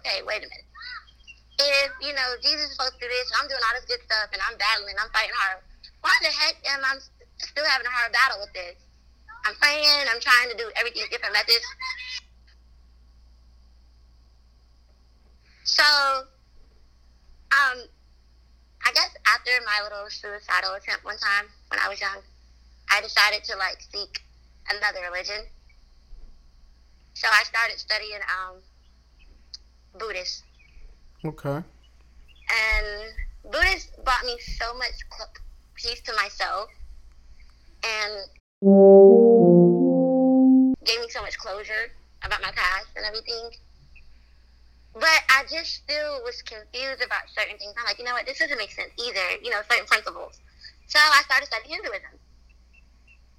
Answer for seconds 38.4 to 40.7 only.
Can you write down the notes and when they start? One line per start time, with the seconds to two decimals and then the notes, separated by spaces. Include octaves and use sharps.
38.64 G3
39.09 A#3
39.40 F3
39.80 C4